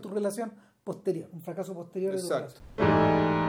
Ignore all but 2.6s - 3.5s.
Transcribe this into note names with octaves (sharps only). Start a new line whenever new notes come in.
G#2 E3 G3 A3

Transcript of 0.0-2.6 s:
en tu relación posterior, un fracaso posterior de tu Exacto.